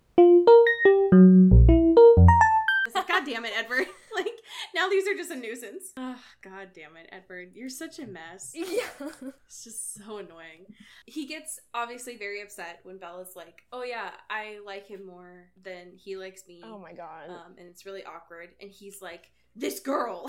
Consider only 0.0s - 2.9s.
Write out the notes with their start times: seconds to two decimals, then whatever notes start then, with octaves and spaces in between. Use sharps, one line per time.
0.18 F4
0.47 A#4
0.67 A#6
0.85 G4
1.12 F#3
1.51 A#1
1.69 E4
1.97 A#4
2.17 F2
2.28 A#5
2.41 A5
2.68 G6